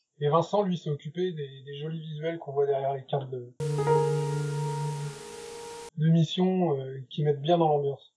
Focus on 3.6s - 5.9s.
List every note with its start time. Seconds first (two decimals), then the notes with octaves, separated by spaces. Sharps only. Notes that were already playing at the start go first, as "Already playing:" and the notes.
Already playing: D3 A#4
3.78 G#4
3.87 A#4
3.95 G#4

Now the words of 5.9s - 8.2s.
de mission, euh, qui mettent bien dans l'ambiance.